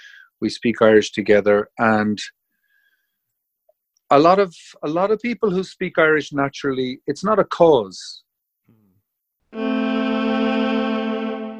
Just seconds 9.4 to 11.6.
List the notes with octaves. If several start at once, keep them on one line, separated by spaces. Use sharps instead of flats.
A3 C4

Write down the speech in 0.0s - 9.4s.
We speak Irish together, and a lot of a lot of people who speak Irish naturally. It's not a cause.